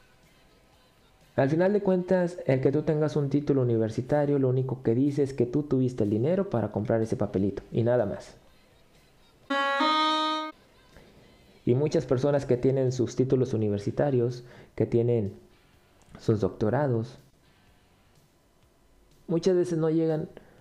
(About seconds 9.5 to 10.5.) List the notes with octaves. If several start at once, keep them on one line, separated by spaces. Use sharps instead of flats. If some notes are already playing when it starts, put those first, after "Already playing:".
Already playing: C#4
D#4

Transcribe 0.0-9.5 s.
Al final de cuentas, el que tú tengas un título universitario, lo único que dice es que tú tuviste el dinero para comprar ese papelito y nada más.